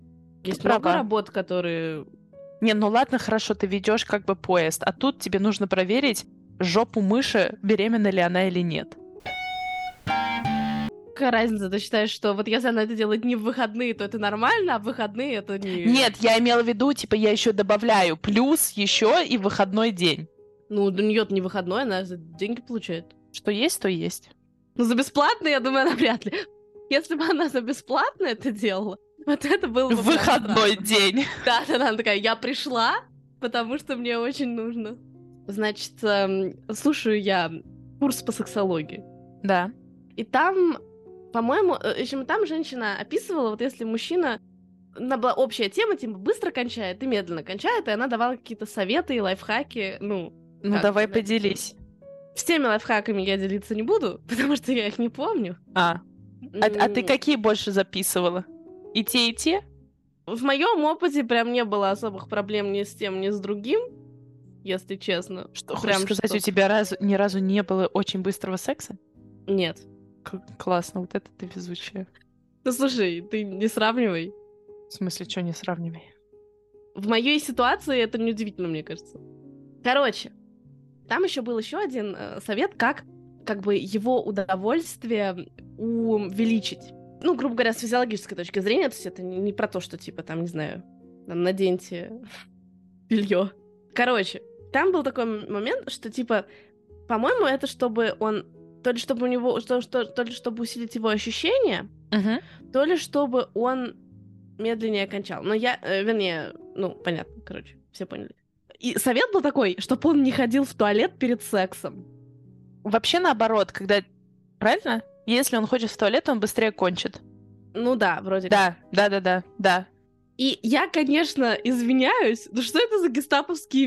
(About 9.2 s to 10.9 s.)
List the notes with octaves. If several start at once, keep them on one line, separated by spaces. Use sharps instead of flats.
F#5
G#2 A#3 G5 A#5
D2 A3 G5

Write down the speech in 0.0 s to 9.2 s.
Есть много работ, которые... Не, ну ладно, хорошо, ты ведешь как бы поезд, а тут тебе нужно проверить жопу мыши, беременна ли она или нет.